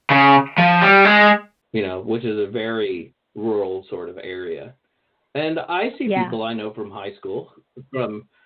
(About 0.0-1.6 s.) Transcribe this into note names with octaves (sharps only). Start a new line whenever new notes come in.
C#3
F3
G3
G#3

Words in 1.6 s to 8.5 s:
You know, which is a very rural sort of area. And I see Yeah. people I know from high school from